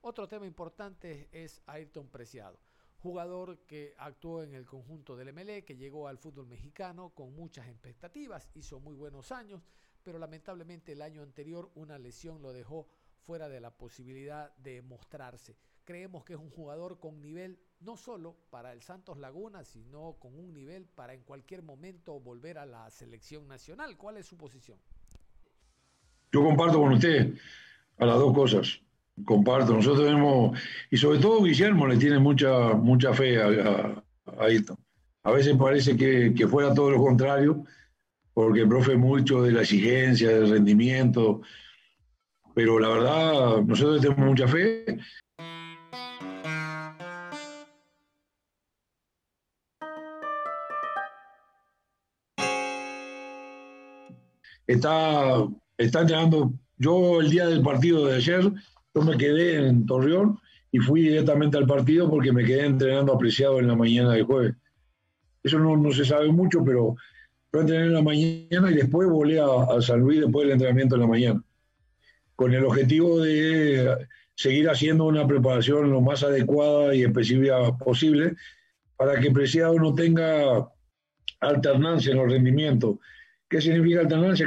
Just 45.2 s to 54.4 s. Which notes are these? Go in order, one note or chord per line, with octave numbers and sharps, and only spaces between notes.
E3
B3
F#2
D#3
F3
D4
D#4
D#4
D5
E5
D5
D#5
G5
C#4 F#4 G#4 C5 C#5